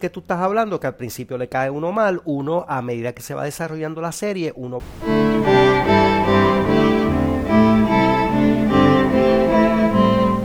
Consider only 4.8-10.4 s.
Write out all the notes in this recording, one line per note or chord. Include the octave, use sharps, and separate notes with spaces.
D3 A3 E4
C3 G3 D4 G4
G2 E3 G3 E4 A4
G2 E3 G3 C4 G4
D3 A3 E4 G4
E2 D3 C4
A2 A3 E4 G4
C3 G3 E4 A4
C3 A3 D4
G2 D3 C4 G4
E3 A3 C4 G4
E3 A3 E4
A2 G3 C4